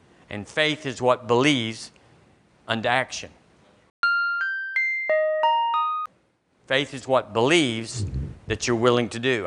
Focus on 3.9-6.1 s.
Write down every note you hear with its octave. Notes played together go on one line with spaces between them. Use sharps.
F6
G6
C7
D#5
A#5
D#6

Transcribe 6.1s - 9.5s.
Faith is what believes that you're willing to do.